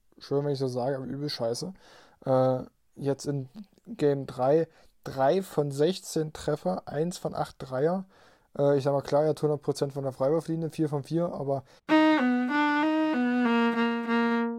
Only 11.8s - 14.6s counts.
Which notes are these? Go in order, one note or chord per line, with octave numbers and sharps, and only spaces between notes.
D#4
B3
D4
D#4
B3
A#3
A#3
A#3